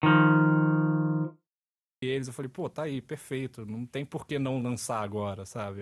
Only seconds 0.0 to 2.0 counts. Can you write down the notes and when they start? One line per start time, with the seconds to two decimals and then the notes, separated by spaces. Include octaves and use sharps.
0.03 D#3 F3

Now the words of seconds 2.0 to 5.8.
eles, eu falei, pô, tá aí, perfeito. Não tem por que não lançar agora, sabe?